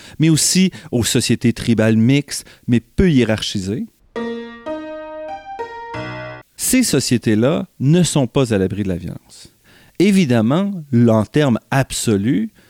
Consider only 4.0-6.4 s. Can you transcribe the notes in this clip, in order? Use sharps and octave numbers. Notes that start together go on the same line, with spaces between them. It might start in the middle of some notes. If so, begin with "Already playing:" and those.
A#3
D#4
G5
A#4
B1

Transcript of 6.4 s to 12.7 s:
ces sociétés-là ne sont pas à l'abri de la violence. Évidemment, en termes absolus,